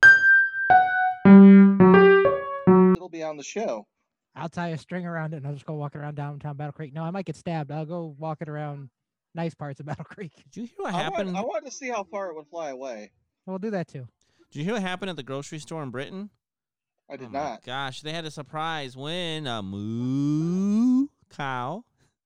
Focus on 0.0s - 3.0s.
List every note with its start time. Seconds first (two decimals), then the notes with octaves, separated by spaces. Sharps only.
0.03 G6
0.70 F#5
1.25 G3
1.80 F#3
1.94 G4
2.25 C#5
2.67 F#3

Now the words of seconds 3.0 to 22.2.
It'll be on the show. I'll tie a string around it and I'll just go walking around downtown Battle Creek. No, I might get stabbed. I'll go walking around nice parts of Battle Creek. Did you hear what I happened? want, I want to see how far it would fly away. We'll do that too. Did you hear what happened at the grocery store in Britain? I did Oh my not. Gosh, they had a surprise when a moo cow